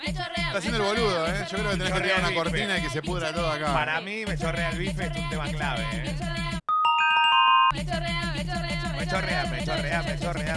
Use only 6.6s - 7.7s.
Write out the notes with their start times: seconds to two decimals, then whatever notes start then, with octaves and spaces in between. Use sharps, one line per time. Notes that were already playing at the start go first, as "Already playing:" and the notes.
6.69 D#6
6.85 A#5 F7
6.99 G6 D#7
7.11 F7
7.17 A#5
7.24 F7
7.32 C6 D#7
7.48 C6